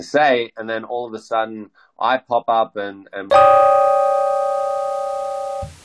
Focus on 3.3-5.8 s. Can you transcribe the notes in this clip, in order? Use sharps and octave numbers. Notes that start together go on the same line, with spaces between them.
C#5 D5 G5 D#6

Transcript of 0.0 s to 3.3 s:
to say, and then all of a sudden I pop up and and